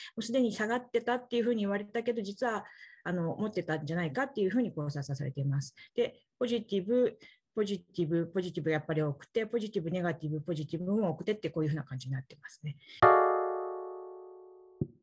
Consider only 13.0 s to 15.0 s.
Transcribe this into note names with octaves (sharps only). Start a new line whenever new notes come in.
F#4 G#4 A4 D5 D#5 F5